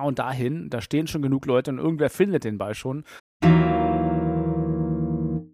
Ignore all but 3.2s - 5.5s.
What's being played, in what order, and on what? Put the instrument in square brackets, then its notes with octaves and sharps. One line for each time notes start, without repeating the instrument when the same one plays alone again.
[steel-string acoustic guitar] D#2 D#3 E3 F#3 A#3 F4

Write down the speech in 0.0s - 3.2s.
und dahin, da stehen schon genug Leute und irgendwer findet den Ball schon,